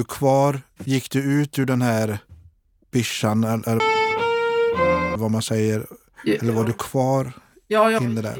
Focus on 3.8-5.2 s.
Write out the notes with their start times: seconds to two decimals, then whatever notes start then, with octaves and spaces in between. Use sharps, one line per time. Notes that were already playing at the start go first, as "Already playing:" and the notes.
Already playing: A4
4.19 A#4
4.73 E2 D3 F3 C5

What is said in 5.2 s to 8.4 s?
vad man säger? Eller var du kvar ja, jag, där?